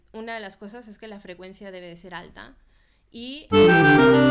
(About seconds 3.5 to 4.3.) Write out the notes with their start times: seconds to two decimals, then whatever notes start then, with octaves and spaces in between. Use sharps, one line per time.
3.52 G2 A4
3.63 F3
3.68 G4
3.73 E3
3.83 D3 G4
3.98 C3 A#4
4.12 D4